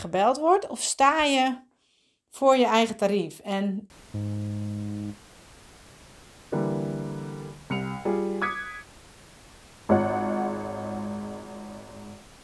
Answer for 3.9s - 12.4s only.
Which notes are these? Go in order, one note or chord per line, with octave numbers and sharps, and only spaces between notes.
G#2
D3 E3 G3 A#3
C2 C#7 F7
G3 F4 G#4
D6 D#6 F#6 G#6 B6 C#7
G#1 G#3 F4 C#5 F#5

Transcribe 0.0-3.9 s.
gebeld wordt? Of sta je voor je eigen tarief? En